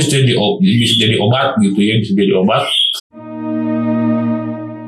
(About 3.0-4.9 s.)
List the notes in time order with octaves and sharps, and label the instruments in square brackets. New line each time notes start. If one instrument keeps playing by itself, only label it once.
[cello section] A#2 D#4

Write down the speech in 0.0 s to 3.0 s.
bisa jadi bisa jadi obat gitu ya bisa jadi obat